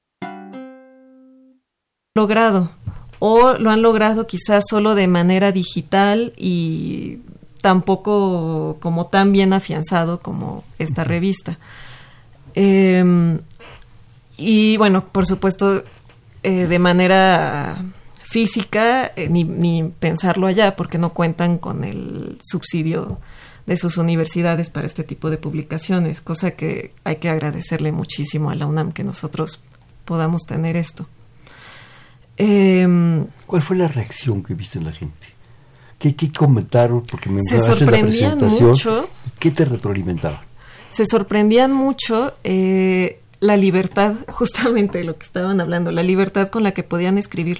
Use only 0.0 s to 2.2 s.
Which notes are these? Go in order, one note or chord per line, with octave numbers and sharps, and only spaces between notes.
G3 D4 F#4 F5
C4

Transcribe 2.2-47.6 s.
logrado. O lo han logrado quizás solo de manera digital y tampoco como tan bien afianzado como esta revista. Eh, y bueno, por supuesto, eh, de manera física, eh, ni, ni, pensarlo allá, porque no cuentan con el subsidio de sus universidades para este tipo de publicaciones, cosa que hay que agradecerle muchísimo a la UNAM que nosotros podamos tener esto. Eh, ¿Cuál fue la reacción que viste en la gente? ¿Qué, qué comentaron? Porque me se sorprendían la. Mucho, ¿Qué te retroalimentaba? Se sorprendían mucho eh, la libertad, justamente de lo que estaban hablando, la libertad con la que podían escribir